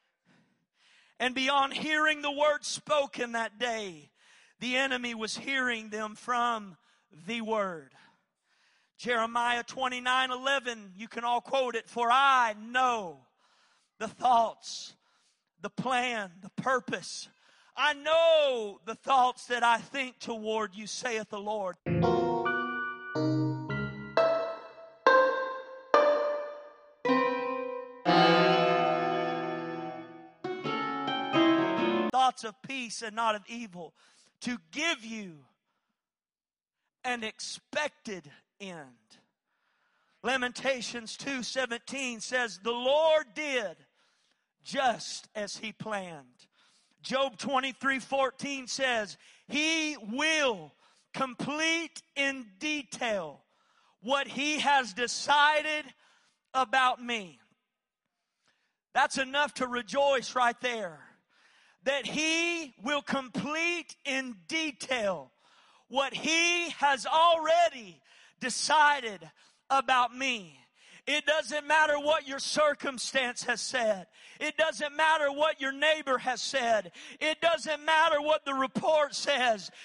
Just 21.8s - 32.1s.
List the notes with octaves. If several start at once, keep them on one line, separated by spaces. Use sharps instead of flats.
E2 A2 C#3 E3 F3
B3 F4 F#4 A#4
D6 F#6
C3 D#4 A#4
C#2 G#3 F6 B6
E5
C5
D5
C4 B4
B2 E3 F3
F#4
C#4 A4 A#4
G5
E4 C5 C#5 D#5
F#3 A#4
A3 B3 D4 F4